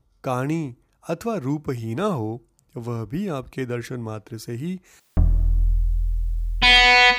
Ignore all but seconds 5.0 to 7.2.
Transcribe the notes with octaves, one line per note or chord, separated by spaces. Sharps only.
E1
B3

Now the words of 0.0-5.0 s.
काणी अथवा रूपहीना हो वह भी आपके दर्शन मात्र से ही